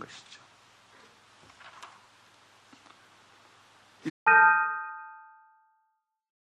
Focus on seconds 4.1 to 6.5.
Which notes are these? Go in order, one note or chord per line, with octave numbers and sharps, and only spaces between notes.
A5 D#6 F6 G6 A#6 D#7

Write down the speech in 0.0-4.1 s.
것이죠. 이